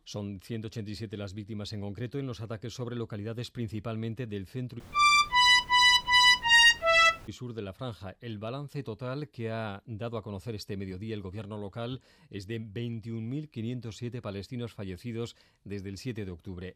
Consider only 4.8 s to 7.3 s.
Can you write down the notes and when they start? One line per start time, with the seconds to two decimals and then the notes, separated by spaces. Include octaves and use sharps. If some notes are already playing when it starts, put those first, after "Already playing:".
4.95 D6
5.32 B5
5.70 B5
6.07 B5
6.44 A#5
6.82 E5